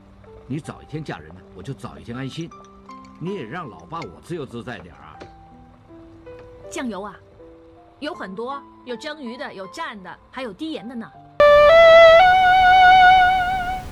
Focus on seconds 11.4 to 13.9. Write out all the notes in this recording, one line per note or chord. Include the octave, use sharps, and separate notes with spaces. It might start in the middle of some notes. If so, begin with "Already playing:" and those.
Already playing: D5
E5
F#5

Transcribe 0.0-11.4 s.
你早一天嫁人呢，我就早一天安心。你也让老爸我自由自在点啊。酱油啊，有很多，有蒸鱼的，有蘸的，还有低盐的呢。